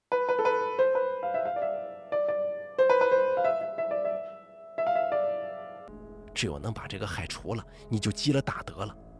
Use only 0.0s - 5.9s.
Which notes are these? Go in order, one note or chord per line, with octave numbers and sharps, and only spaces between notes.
B4
B4
A4
B4
C5
B4
F5
E5
F5
D5
E5
D5
D5
C5
B4
B4
C5
F5
E5
E5
E5
D5
E5
E5
F5
E5
D5